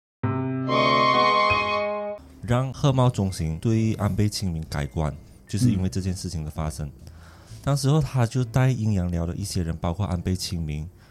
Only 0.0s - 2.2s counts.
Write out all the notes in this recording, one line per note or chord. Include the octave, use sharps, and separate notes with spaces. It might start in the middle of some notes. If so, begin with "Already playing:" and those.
C3
D2 D#5 C6 C#6
G#3 B3
D#7